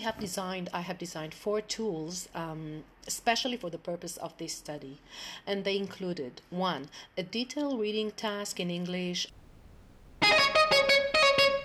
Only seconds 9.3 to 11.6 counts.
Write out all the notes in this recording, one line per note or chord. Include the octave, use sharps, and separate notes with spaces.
G#4
D#5
C#5
D#5
C#5
C#5
D#5
C#5
C#5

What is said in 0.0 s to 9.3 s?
have designed, I have designed four tools, um, especially for the purpose of this study, and they included one, a detailed reading task in English